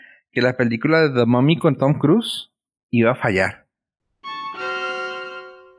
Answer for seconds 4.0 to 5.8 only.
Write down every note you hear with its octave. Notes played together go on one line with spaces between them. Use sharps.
A5 C#6
F#4 C5 F6